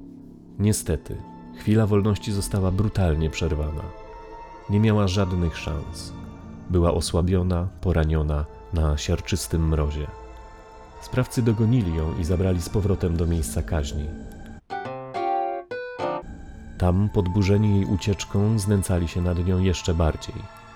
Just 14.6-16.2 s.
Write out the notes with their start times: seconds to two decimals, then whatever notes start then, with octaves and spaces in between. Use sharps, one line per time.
14.70 F#2 G4 F#5
14.85 C3
15.14 C#4 F4 G4 C#5 F5 G5
15.71 B4
15.99 D3 F3 C4 D4 D#4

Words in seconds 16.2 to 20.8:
Tam, podburzeni jej ucieczką, znęcali się nad nią jeszcze bardziej.